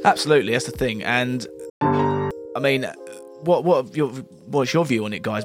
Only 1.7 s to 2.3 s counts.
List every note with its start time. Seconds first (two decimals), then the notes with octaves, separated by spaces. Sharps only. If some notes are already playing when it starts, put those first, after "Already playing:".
1.81 G1 G2 D3 A5
1.99 A#5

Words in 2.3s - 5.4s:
I mean, what what have your what's your view on it, guys?